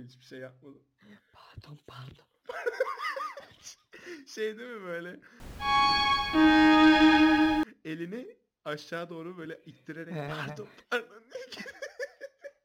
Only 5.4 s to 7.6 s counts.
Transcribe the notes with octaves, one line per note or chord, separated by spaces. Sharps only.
G#5 C#6
D#4 G#5